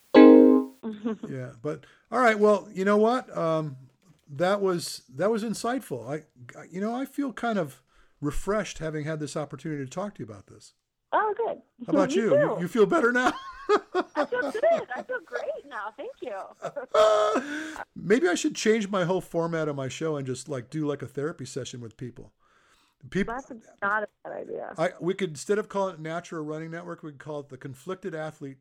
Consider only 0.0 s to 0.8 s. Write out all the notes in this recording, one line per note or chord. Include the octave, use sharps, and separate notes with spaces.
C4 D#4 G#4 A#4 C5